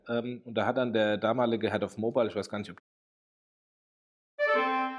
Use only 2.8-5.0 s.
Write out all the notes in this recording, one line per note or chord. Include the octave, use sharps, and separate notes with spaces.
D5
A4
C4